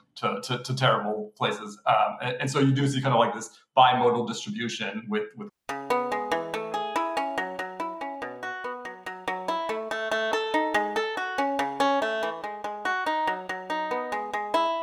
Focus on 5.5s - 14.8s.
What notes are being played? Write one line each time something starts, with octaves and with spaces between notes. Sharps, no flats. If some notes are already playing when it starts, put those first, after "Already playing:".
C#3
B3
G#3
E3
A3
G#4
E4
C#4
F#3
F#3
E4
C#4
B2
F#4
B3
F#3
F#3
F#3
E4
A3
A3
A3
A4
D#4
G#3
A4
F#4
C#4
C#3
C#4
A3
E3
G#3
G#3
F#4
D#4
F#3
F#3
D#4
B3
G#3
G#3
E4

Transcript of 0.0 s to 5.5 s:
to, to, to terrible places. Um, and, and so you do see kind of like this bimodal distribution with with